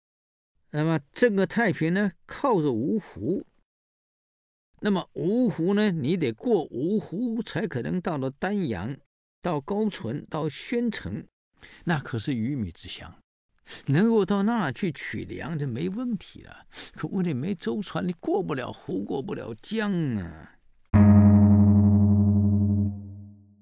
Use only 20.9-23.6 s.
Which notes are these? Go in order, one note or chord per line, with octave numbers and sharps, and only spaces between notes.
G2 G#3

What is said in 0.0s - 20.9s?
那么这个太平呢，靠着芜湖。那么芜湖呢？你得过芜湖才可能到了丹阳，到高淳，到宣城，那可是鱼米之乡，能够到那去取粮就没问题了。可问题没舟船，你过不了湖，过不了江啊！